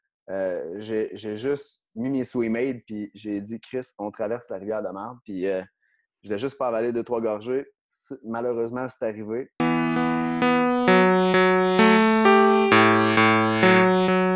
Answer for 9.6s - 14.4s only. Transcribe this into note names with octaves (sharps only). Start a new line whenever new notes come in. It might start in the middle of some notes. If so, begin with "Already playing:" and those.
Already playing: E3 B3
B3
B3
F#3
F#3
A3
G4
A2
A2
F#3
F#3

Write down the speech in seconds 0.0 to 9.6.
Euh, j'ai juste mis mes sous-emails, puis j'ai dit, Chris, on traverse la rivière de Marde, puis euh, je l'ai juste pas avalé deux, trois gorgées. Malheureusement, c'est arrivé.